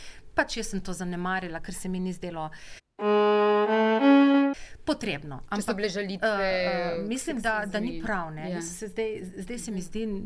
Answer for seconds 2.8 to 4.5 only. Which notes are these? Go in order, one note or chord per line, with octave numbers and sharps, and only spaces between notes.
G#3
A3
C#4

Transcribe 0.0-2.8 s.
Pač jaz sem to zanemarila, ker se mi ni zdelo